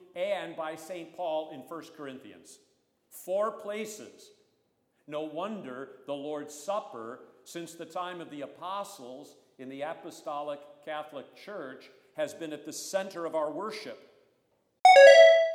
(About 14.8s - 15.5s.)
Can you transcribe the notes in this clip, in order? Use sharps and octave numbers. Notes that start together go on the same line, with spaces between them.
F#5
C#5
E5